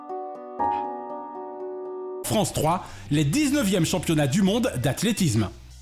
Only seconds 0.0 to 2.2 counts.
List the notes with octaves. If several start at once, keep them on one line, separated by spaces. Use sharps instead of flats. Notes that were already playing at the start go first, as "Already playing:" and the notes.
Already playing: B3 D4
F#4
B3
D4 G#5 A#5
B3
D4
F#4
F#4
D4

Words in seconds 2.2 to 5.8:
France 3 les 19e championnats du monde d'athlétisme.